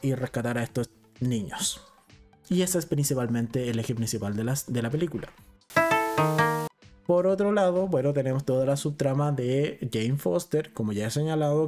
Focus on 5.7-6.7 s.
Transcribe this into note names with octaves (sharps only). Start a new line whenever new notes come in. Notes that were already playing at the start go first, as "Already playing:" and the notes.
E4
A4
D#3
A#3